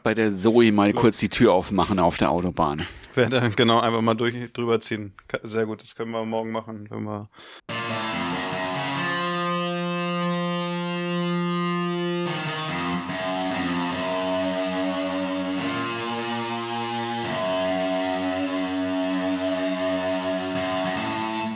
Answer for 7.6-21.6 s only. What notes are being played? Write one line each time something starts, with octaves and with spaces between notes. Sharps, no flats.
A#2
A2
F2
F#2
F#2
C#3
F3
D#3
D#3
F2
F#2
F2
F#2
A#2
F#2
F#2
F#2
A2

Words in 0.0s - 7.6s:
Bei der Zoe mal kurz die Tür aufmachen auf der Autobahn. Werde genau einfach mal durch drüber ziehen. Sehr gut, das können wir morgen machen, wenn wir